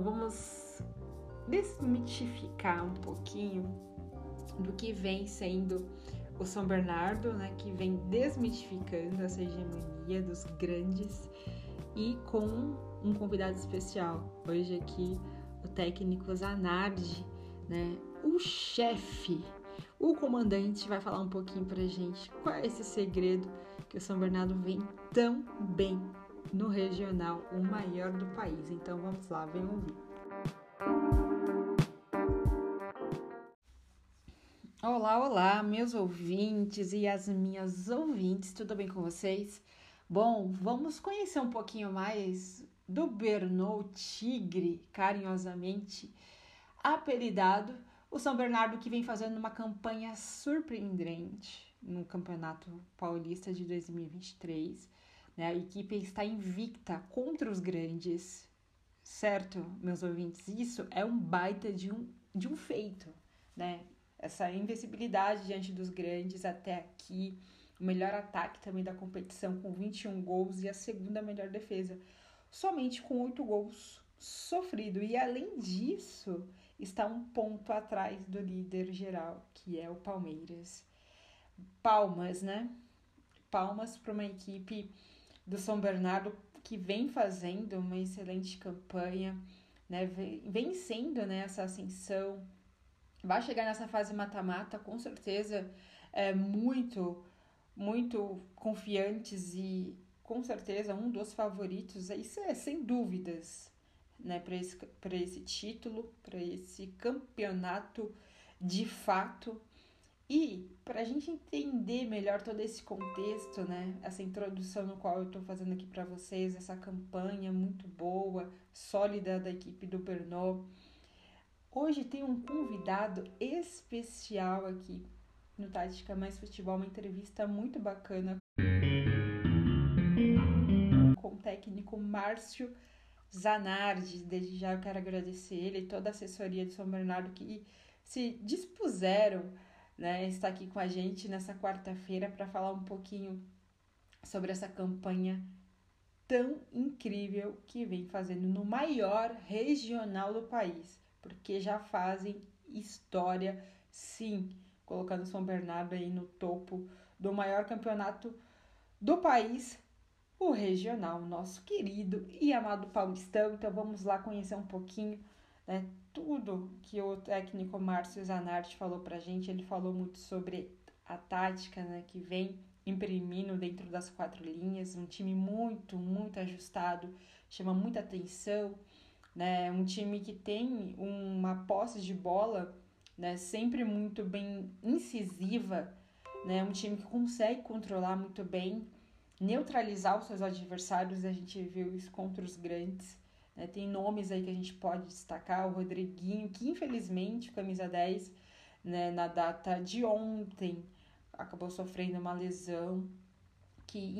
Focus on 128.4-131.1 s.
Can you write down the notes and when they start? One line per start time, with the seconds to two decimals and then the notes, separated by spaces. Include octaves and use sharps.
128.58 F#2
128.82 C#3
129.06 G#2
129.44 E2
129.66 C#2
129.97 F3
130.17 A#3
130.36 E2
130.69 G3
130.91 C3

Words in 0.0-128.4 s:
vamos desmitificar um pouquinho do que vem sendo o São Bernardo, né, que vem desmitificando essa hegemonia dos grandes e com um convidado especial. Hoje aqui o técnico Zanardi, né, o chefe o comandante vai falar um pouquinho pra gente qual é esse segredo que o São Bernardo vem tão bem no regional, o maior do país. Então vamos lá, vem ouvir. Olá, olá, meus ouvintes e as minhas ouvintes, tudo bem com vocês? Bom, vamos conhecer um pouquinho mais do Bernou Tigre, carinhosamente apelidado o São Bernardo que vem fazendo uma campanha surpreendente no Campeonato Paulista de 2023. Né? A equipe está invicta contra os grandes, certo, meus ouvintes? Isso é um baita de um, de um feito, né? Essa invencibilidade diante dos grandes até aqui, o melhor ataque também da competição com 21 gols e a segunda melhor defesa, somente com 8 gols sofrido. E além disso, está um ponto atrás do líder geral, que é o Palmeiras. Palmas, né? Palmas para uma equipe do São Bernardo que vem fazendo uma excelente campanha, né? Vem sendo né, essa ascensão. Vai chegar nessa fase mata-mata, com certeza, é muito, muito confiantes e com certeza um dos favoritos. Isso é sem dúvidas né, para esse, esse título, para esse campeonato de fato. E para a gente entender melhor todo esse contexto, né, essa introdução no qual eu estou fazendo aqui para vocês, essa campanha muito boa, sólida da equipe do Pernod, hoje tem um convidado especial aqui no Tática Mais Futebol, uma entrevista muito bacana